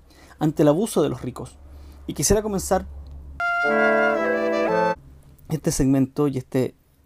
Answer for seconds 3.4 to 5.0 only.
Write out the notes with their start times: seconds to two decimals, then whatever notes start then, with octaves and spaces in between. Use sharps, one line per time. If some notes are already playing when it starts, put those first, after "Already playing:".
Already playing: F5
3.64 D3 A3 E4
4.15 G2 E3 A3 E4 E5
4.25 C5
4.33 D5
4.51 D5
4.67 A2 F3 A3 A5